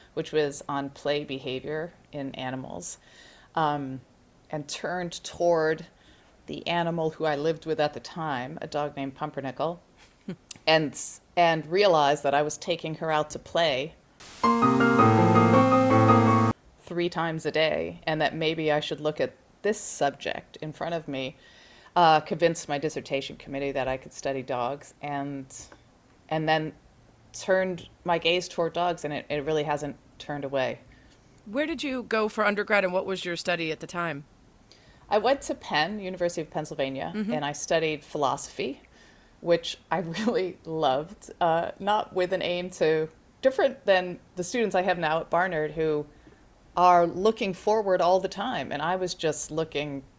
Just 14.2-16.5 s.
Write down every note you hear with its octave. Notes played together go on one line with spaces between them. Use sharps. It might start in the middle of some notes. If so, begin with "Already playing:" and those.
A#3 C6
C3 D#6
A#3 F6
A2 D#6
F3
A#3 D#6
C4 C#6
C4 D#6
A2 C#6
A#3 D#6
A#3 C#6